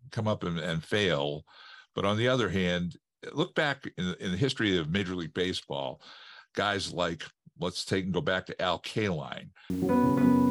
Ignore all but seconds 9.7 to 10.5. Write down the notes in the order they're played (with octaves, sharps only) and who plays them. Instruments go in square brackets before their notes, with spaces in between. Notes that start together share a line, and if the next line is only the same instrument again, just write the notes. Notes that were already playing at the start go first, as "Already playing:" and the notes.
Already playing: [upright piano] F#2
F#3
[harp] B3 B4
[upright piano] C#3
[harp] B3 B4
[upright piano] F#2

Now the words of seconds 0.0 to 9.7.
come up and, and fail. But on the other hand, look back in, in the history of Major League Baseball, guys like let's take and go back to Al Kaline,